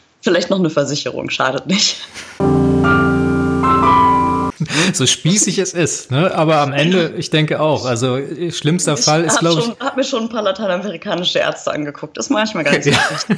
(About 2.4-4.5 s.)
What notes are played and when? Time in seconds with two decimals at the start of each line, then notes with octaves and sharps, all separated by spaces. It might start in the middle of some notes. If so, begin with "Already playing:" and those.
Already playing: F2 D3 G3
2.84 D6 F6
3.63 C6 E6
3.83 B5 D6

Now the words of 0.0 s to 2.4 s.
Vielleicht noch eine Versicherung, schadet nicht.